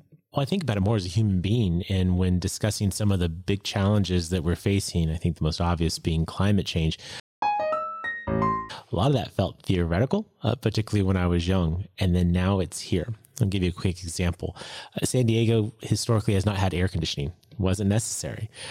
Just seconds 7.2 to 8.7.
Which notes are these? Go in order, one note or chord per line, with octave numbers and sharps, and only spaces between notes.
G#5
D#5
E6
A#6
A1
C6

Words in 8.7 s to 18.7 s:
a lot of that felt theoretical, uh, particularly when I was young. And then now it's here. I'll give you a quick example. Uh, San Diego historically has not had air conditioning wasn't necessary.